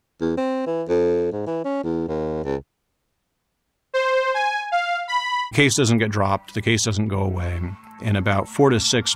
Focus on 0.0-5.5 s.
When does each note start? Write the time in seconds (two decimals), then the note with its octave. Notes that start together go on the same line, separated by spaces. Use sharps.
0.21 E2
0.37 C4
0.66 E3
0.88 F2
1.32 G#2
1.47 E3
1.65 C#4
1.84 E2
2.08 D#2
2.44 C#2
3.94 C5
4.34 G#5
4.72 F5
5.08 B5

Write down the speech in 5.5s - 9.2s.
case doesn't get dropped, the case doesn't go away. In about four to six